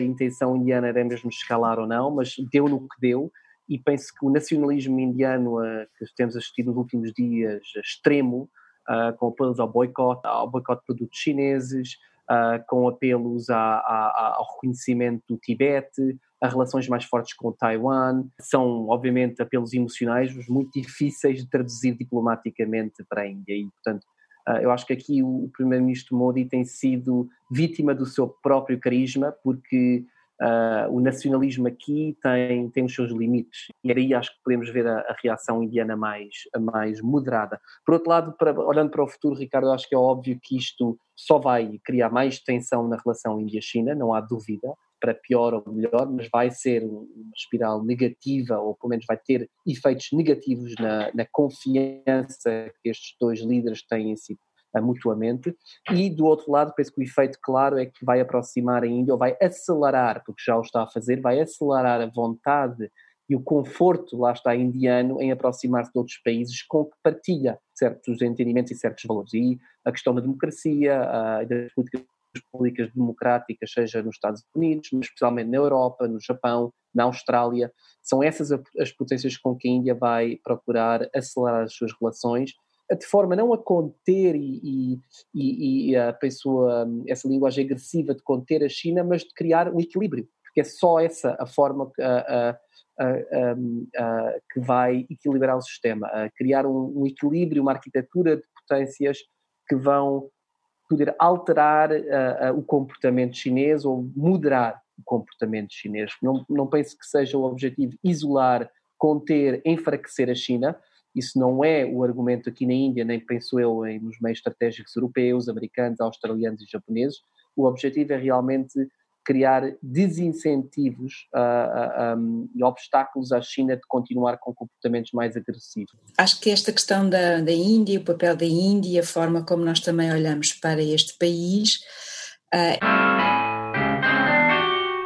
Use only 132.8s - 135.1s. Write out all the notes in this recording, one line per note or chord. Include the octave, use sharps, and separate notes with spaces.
G3 A3 C4 E4 F4
A2 G#5 B5
C#2 C#3 G4
C#3 G#3 C4 C5
E2 D4
F#4 G4